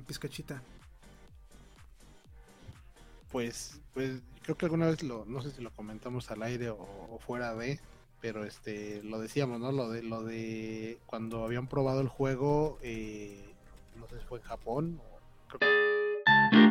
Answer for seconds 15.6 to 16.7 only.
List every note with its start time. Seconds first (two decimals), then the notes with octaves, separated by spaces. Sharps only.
15.62 G#4 D5
16.27 C#2 A5
16.52 A3 B3 D4 F4 G4 A#4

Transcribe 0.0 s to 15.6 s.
Pizcachita? pues, pues creo que alguna vez lo, no sé si lo comentamos al aire o, fuera de, pero este, lo decíamos, ¿no? Lo de, lo de cuando habían probado el juego, eh, no sé si fue en Japón, creo